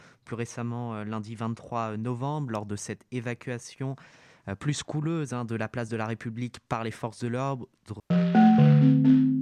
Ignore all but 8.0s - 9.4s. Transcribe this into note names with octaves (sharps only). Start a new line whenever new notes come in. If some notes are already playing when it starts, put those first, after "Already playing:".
F3
A3
D3
C4
C4